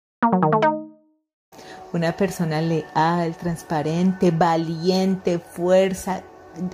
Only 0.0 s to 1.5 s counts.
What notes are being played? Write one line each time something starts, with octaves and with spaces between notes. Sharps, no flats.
A#3
F#3
D#3
A3
D#4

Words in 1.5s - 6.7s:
Una persona leal, transparente, valiente, fuerza,